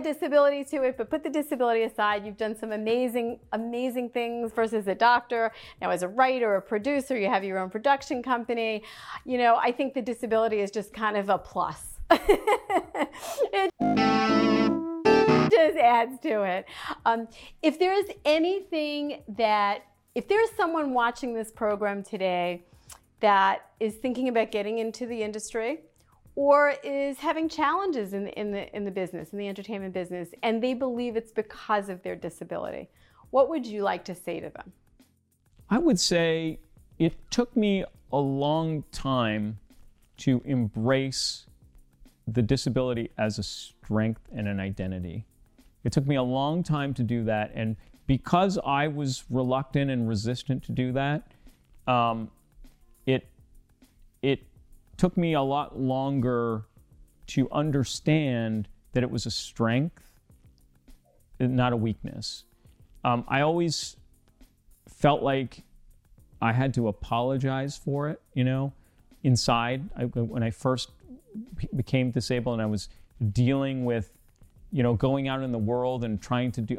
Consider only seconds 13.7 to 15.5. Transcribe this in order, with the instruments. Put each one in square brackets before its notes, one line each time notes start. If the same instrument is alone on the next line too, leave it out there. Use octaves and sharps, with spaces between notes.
[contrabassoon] G#1 [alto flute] F5
[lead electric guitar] A3 [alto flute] G5
[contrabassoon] C#2 [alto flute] E4
[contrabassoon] D#1 [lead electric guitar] G4 [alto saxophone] A4
[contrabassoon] B2 [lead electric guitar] D#3 A3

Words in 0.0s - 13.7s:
disability to it, but put the disability aside. You've done some amazing, amazing things versus a doctor. Now, as a writer, a producer, you have your own production company. You know, I think the disability is just kind of a plus. it